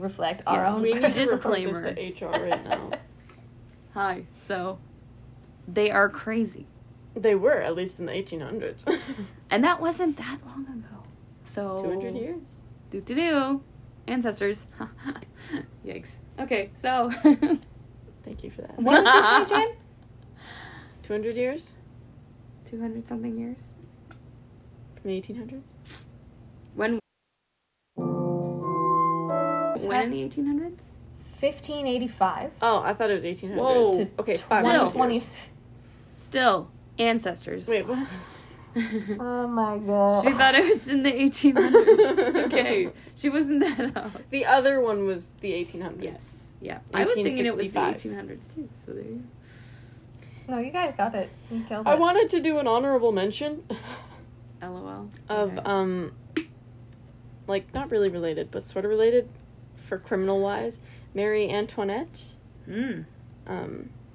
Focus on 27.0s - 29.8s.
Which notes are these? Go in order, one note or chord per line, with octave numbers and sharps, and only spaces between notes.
G1 F3 B3 D6
E3 F#4 C6
D4 E4 C#5 E5